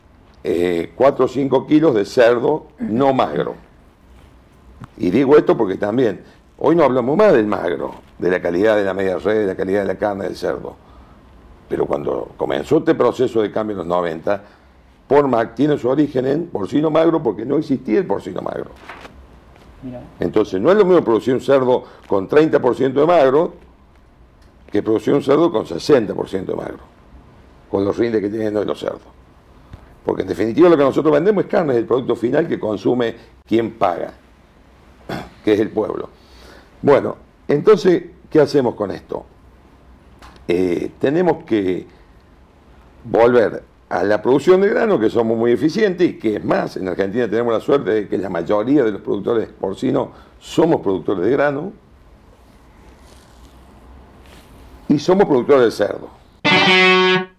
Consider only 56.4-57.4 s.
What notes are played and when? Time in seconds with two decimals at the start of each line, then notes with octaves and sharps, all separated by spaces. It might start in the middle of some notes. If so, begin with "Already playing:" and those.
56.46 D4
56.51 F#3
56.56 D4
56.61 G4
56.66 F#3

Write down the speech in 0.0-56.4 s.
4 eh, o 5 kilos de cerdo no magro. Y digo esto porque también, hoy no hablamos más del magro, de la calidad de la media red, de la calidad de la carne del cerdo. Pero cuando comenzó este proceso de cambio en los 90, Pormac tiene su origen en porcino magro porque no existía el porcino magro. Entonces, no es lo mismo producir un cerdo con 30% de magro que producir un cerdo con 60% de magro, con los rindes que tienen hoy los cerdos. Porque en definitiva lo que nosotros vendemos es carne, es el producto final que consume quien paga, que es el pueblo. Bueno, entonces, ¿qué hacemos con esto? Eh, tenemos que volver a la producción de grano, que somos muy eficientes, y que es más, en Argentina tenemos la suerte de que la mayoría de los productores porcinos somos productores de grano, y somos productores de cerdo,